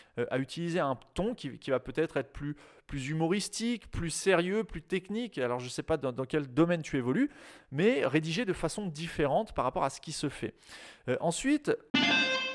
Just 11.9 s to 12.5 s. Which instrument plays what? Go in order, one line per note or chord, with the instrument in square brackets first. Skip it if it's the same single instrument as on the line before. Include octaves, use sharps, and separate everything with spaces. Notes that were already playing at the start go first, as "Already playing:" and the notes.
[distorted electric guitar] D4
F5
C5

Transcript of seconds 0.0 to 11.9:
euh, à utiliser un ton qui, va peut-être être plus, plus humoristique, plus sérieux, plus technique. Alors je ne sais pas dans, quel domaine tu évolues, mais rédigé de façon différente par rapport à ce qui se fait. Euh, ensuite,